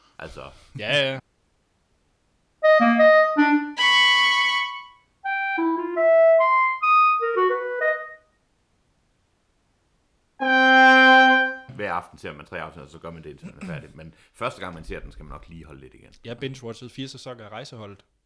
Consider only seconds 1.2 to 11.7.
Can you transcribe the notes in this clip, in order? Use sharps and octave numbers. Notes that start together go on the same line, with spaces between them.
D#5
A#3
D#5
D4
B5 C#6
G5
E4
F4
E5
C6
D#6
A#4
F#4
B4
D#5
C4 G5